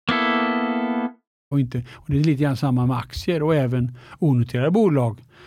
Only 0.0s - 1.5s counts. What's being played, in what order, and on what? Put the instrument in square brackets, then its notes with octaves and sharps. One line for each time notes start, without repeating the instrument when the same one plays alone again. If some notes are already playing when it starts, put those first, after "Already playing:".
[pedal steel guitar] A#3 B3 E4 A4